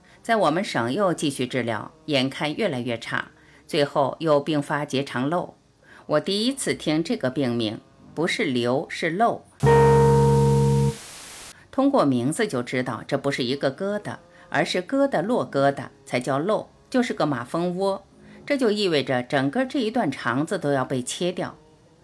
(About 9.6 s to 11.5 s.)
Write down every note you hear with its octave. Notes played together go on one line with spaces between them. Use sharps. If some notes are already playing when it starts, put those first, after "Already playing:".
C#2 A#4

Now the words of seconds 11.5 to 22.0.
通过名字就知道这不是一个疙瘩，而是疙瘩落疙瘩才叫瘘，就是个马蜂窝。这就意味着整个这一段肠子都要被切掉。